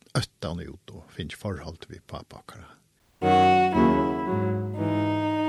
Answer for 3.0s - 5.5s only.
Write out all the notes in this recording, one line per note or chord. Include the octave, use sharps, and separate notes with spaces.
F#2 D#3 F#3 F#4
D#2 C#3 F#3 E4
G#2 F#3
G#2 E3 D#4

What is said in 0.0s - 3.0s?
øttene ut, og ut ikke forhold til vi pappa och